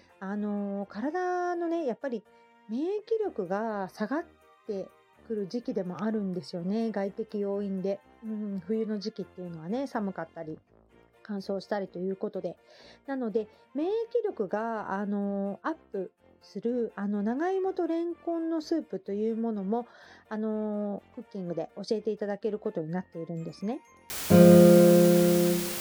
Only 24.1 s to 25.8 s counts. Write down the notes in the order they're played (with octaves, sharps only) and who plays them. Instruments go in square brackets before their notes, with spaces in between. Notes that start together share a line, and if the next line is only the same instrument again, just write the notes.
[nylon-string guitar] F3 G#3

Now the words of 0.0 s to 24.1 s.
あのー、体のね、やっぱり免疫力が下がってくる時期でもあるんですよね。外的要因で。うん、冬の時期っていうのはね、寒かったり、乾燥したりということで。なので、免疫力が、あのアップする、あの、長芋とレンコンのスープというものも、あのクッキングで教えていただけることになっているんですね。